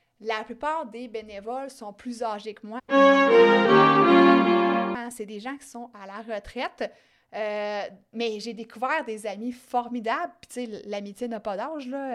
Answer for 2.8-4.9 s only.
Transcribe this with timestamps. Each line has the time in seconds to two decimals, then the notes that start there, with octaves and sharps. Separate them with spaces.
2.91 G3 C#4 C#5
3.29 F3 G#3 C4 A#4
3.67 D#3 A#3 C#4 G4
4.06 G3 A#3 C#4 F4
4.44 G3 A#3 C#4 F4